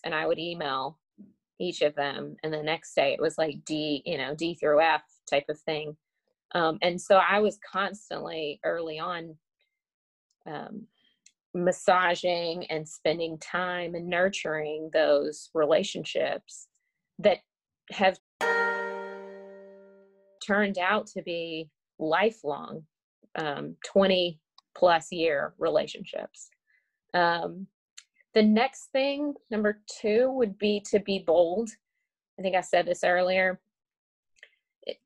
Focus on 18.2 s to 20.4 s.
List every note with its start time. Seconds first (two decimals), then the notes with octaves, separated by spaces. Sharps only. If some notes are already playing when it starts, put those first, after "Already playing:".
18.41 G3 A#4